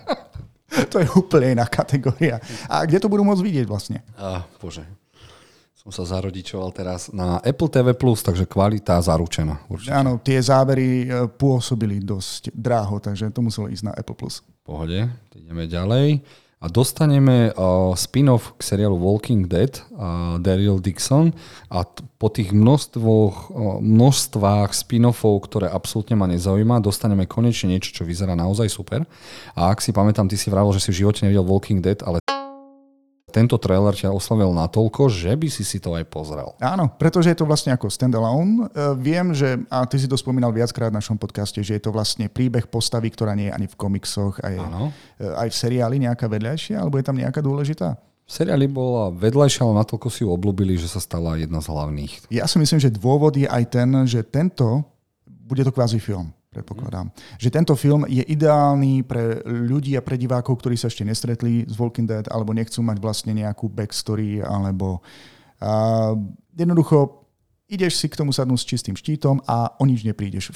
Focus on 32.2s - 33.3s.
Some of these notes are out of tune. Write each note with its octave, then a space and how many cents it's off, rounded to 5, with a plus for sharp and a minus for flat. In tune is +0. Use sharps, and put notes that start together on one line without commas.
C#4 -20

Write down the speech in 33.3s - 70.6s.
tento trailer ťa oslavil natoľko, že by si si to aj pozrel. Áno, pretože je to vlastne ako standalone. Uh, viem, že, a ty si to spomínal viackrát v našom podcaste, že je to vlastne príbeh postavy, ktorá nie je ani v komiksoch, aj, uh, aj v seriáli nejaká vedľajšia, alebo je tam nejaká dôležitá dôležitá? V seriáli bola vedľajšia, ale natoľko si ju oblúbili, že sa stala jedna z hlavných. Ja si myslím, že dôvod je aj ten, že tento, bude to kvázi film, predpokladám, mm. že tento film je ideálny pre ľudí a pre divákov, ktorí sa ešte nestretli s Walking Dead, alebo nechcú mať vlastne nejakú backstory, alebo uh, jednoducho ideš si k tomu sadnúť s čistým štítom a o nič neprídeš.